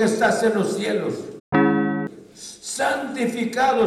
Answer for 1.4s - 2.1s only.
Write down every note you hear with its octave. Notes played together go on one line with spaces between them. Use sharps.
D#3 G#3 C#4 E4 G#4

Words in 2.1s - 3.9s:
santificado